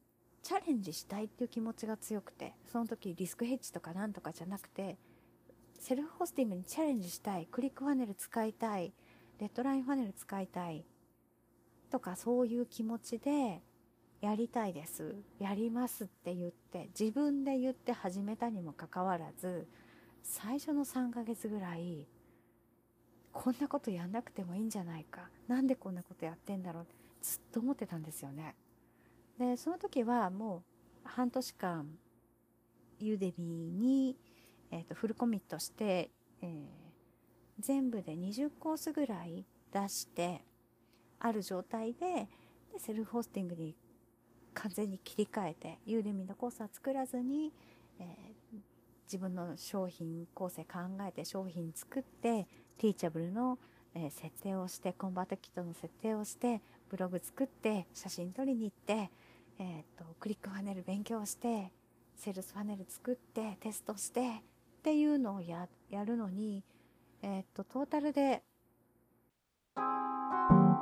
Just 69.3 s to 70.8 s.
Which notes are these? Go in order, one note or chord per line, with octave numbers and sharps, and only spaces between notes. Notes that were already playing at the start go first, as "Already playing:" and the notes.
C4 E4 G#4
E4 F#4 C6
D#3 F#3 A#3 G4 A4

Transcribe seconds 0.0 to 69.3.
チャレンジしたいっていう気持ちが強くて、その時リスクヘッジとかなんとかじゃなくて、セルフホスティングにチャレンジしたい、クリックファネル使いたい、レッドラインファネル使いたい、とかそういう気持ちで、やりたいです。やりますって言って、自分で言って始めたにもかかわらず、最初の3ヶ月ぐらい、こんなことやんなくてもいいんじゃないか。なんでこんなことやってんだろう。ずっと思ってたんですよね。で、その時はもう半年間、ユーデミーに、えっ、ー、と、フルコミットして、えー、全部で20コースぐらい出して、ある状態で、でセルフホスティングに完全に切り替えて、ユーデミーのコースは作らずに、えー、自分の商品構成考えて商品作って、ティーチャブルの、え、設定をして、コンバートキットの設定をして、ブログ作って、写真撮りに行って、えっ、と、クリックファネル勉強して、セールスファネル作って、テストして、っていうのをや、やるのに、えっ、と、トータルで、